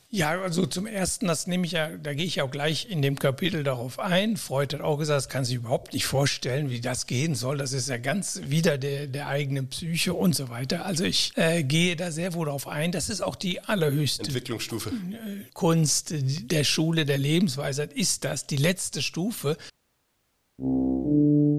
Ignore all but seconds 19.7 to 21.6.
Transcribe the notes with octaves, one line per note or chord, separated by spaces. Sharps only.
C2
D3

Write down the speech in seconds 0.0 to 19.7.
Ja, also zum ersten, das nehme ich ja, da gehe ich auch gleich in dem Kapitel darauf ein. Freud hat auch gesagt, das kann sich überhaupt nicht vorstellen, wie das gehen soll. Das ist ja ganz wieder der, der eigenen Psyche und so weiter. Also ich äh, gehe da sehr wohl darauf ein. Das ist auch die allerhöchste Entwicklungsstufe. Äh, Kunst der Schule der Lebensweisheit ist das, die letzte Stufe.